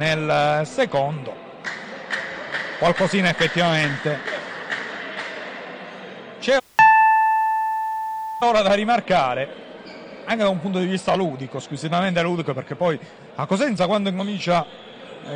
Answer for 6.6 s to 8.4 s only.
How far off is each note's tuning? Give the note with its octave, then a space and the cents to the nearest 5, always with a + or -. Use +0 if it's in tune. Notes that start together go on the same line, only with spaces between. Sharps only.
A5 +0